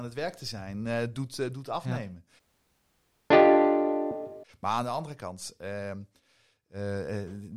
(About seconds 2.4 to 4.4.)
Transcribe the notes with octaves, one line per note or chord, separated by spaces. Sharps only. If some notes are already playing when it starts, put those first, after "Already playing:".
D4 F4 G4 A4 D#5